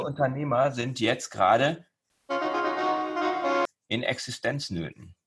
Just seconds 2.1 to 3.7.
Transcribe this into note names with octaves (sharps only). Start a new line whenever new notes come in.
C#4 F4
D#4 F#4
F4 G#4
D#4 F#4
D#4 F#4
F4
D#4 F#4
C#4 F4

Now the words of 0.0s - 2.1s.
Unternehmer sind jetzt gerade